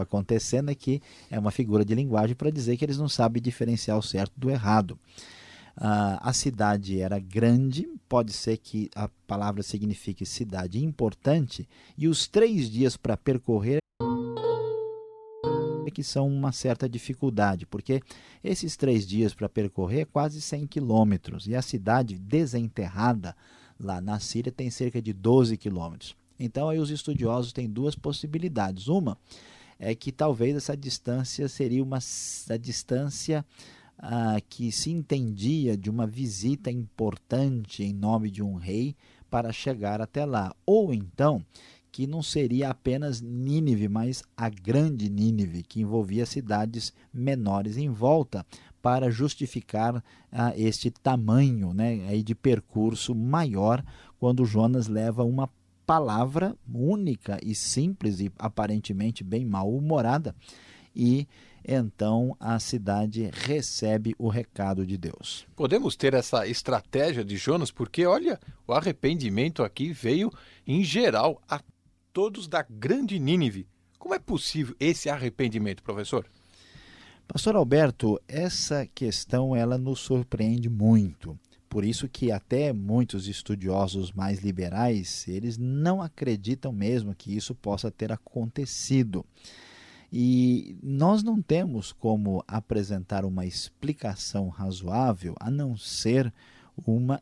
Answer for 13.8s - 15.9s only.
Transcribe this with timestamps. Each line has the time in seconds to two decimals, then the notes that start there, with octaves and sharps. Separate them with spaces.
14.00 B2 A#4
14.37 A4
14.44 A#4
14.51 A4
15.44 C3 D#3 A#4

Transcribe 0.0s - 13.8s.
acontecendo, é que é uma figura de linguagem para dizer que eles não sabem diferenciar o certo do errado. Uh, a cidade era grande, pode ser que a palavra signifique cidade importante, e os três dias para percorrer